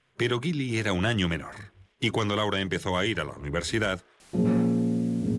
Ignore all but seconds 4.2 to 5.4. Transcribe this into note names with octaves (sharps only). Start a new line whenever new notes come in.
A#2 F3 G#3 C#4 G#4
A#2 G#3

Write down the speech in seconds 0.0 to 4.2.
pero Gilly era un año menor. Y cuando Laura empezó a ir a la universidad,